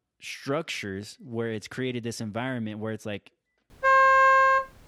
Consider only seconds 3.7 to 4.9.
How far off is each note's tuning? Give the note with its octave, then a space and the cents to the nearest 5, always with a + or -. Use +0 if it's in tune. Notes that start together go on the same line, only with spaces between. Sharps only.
C5 +30